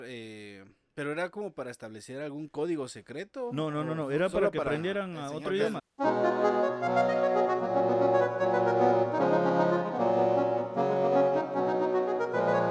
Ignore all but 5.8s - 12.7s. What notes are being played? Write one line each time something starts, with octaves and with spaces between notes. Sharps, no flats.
C#4
B2 G#3 D#4
F4
G#4
C#5
B2 F#3 F5
F5
D#5
C#5
G#4
F#4
A#2 F#3 A#3
C#4
B3
C#4
C#5
B4
A#2 F#3 C#5
B4
A#4
B3
D#4
C#3 F3 G#3 C#4
D#4
C#4
D#4
F4
G#3
B3
A#2 F#3 A#3
B3
C#4
B3
C#3 F#3 A#3
G#3
A#3
B3
C#4
D#4
B2 F#3 C#4
D#4
D#4
F#4
G#4
A#4
A#2 F3 G#3 B4
B4
C#5